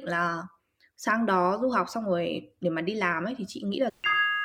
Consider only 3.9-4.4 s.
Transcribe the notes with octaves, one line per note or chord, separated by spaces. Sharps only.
D#6 G#6 C7 F7